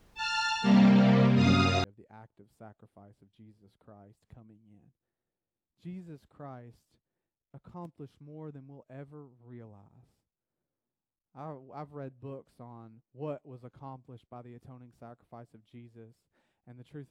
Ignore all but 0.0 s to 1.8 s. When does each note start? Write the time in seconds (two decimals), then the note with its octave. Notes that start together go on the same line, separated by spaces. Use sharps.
0.15 A5 F6
0.62 C3 G3 A#3
1.35 F#2 F5 D#6